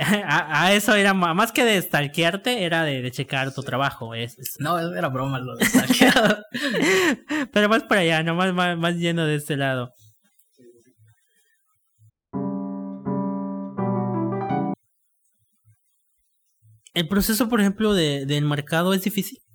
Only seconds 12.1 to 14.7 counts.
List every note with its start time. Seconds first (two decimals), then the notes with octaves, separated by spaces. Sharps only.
12.33 C#3 G3
13.05 C#3 G3
13.77 B2 G3 G4
13.96 F#4
14.14 E4
14.32 G4
14.41 G5
14.49 C#3 E3 G3 F#5